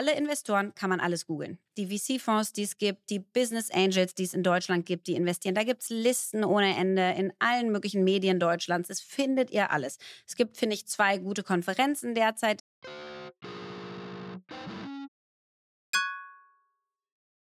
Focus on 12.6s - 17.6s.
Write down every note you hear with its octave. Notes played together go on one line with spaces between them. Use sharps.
F#4 C5
F#3 F4 G#4 A#4
D#4 B4 C5 G5
F#3 G3 A3 A#3 E4
C#4
C#6 F#6 G#6 D#7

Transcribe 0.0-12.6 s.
alle Investoren kann man alles googeln die VC-Fonds, die es gibt, die Business Angels, die es in Deutschland gibt, die investieren. Da gibt's Listen ohne Ende in allen möglichen Medien Deutschlands. Das findet ihr alles. Es gibt, finde ich, zwei gute Konferenzen derzeit.